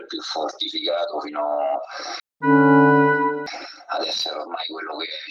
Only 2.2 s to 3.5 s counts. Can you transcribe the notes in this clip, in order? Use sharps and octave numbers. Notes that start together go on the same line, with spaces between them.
D3 C#4 B4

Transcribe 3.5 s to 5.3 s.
ad essere ormai quello che è.